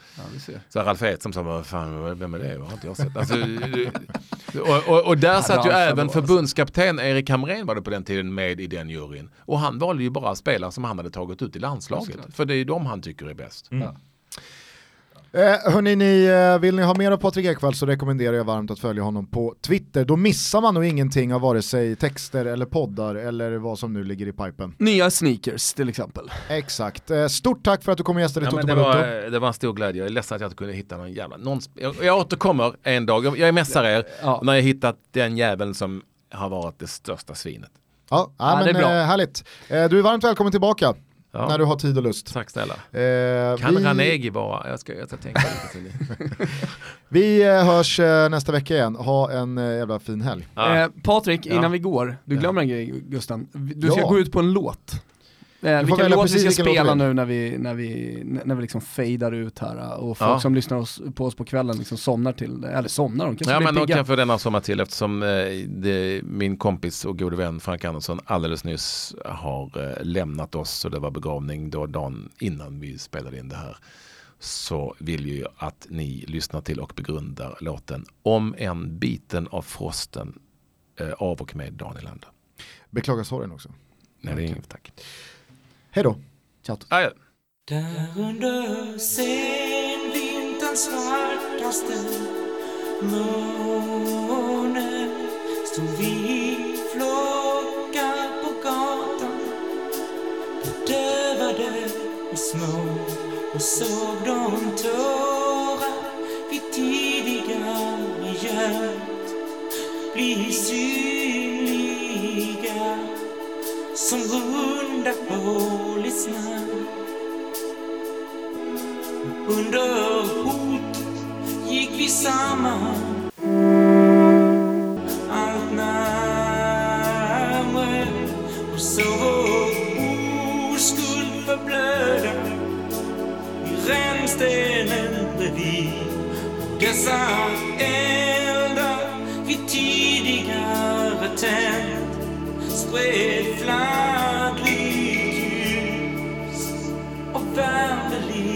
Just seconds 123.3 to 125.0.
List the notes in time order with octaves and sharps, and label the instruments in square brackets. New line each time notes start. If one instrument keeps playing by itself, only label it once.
[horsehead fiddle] G3 E4